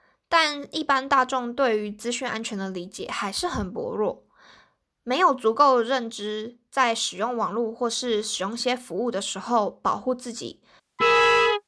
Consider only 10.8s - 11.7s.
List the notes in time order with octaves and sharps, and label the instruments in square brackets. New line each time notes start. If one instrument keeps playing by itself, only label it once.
[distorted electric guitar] G#4 [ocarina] A#4 [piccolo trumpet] B5 [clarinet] E6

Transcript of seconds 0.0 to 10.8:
但一般大众对于资讯安全的理解还是很薄弱，没有足够的认知，在使用网络或是使用些服务的时候，保护自己